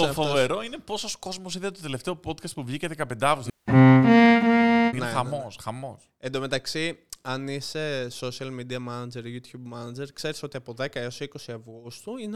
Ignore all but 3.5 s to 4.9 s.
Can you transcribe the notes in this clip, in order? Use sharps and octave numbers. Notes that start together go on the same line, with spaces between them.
C3
A#3
A#3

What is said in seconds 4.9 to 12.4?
Ναι, Είναι ναι, χαμός, ναι. χαμός. Εν τω μεταξύ, αν είσαι social media manager, YouTube manager, ξέρεις ότι από 10 έως 20 Αυγούστου είναι